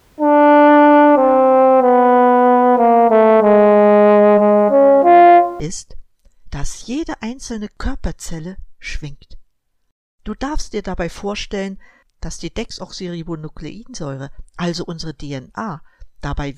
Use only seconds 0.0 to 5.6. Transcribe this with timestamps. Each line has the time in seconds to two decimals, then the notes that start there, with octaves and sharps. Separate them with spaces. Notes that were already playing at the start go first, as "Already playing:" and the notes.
0.21 D4
1.17 C4
1.82 B3
2.78 A#3
3.10 A3
3.42 G#3
4.40 G#3
4.71 C#4
5.04 F4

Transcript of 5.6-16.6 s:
ist, dass jede einzelne Körperzelle schwingt. Du darfst dir dabei vorstellen, dass die Dexoxyribonukleinsäure, also unsere DNA, dabei